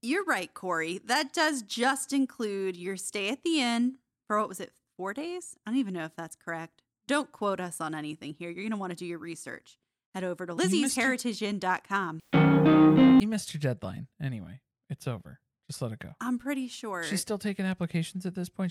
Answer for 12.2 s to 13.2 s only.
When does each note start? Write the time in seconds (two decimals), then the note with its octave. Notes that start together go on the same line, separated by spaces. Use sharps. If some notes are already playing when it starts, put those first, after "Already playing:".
12.34 F#2 D#3 C#4
12.66 D#4
12.97 C4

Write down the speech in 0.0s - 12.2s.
You're right, Corey. That does just include your stay at the inn for what was it, four days? I don't even know if that's correct. Don't quote us on anything here. You're going to want to do your research. Head over to lizzie'sheritageinn.com.